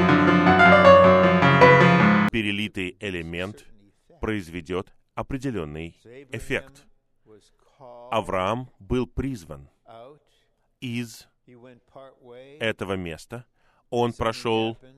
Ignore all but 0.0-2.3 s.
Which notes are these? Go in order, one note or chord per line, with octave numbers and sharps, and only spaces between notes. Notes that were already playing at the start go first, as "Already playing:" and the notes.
Already playing: F#2 F3
D3
F3
F#2 F#5
F5
F#2
D5
F#2 C#5
F#2
F3
C#3
C#3 B4
F3
G#2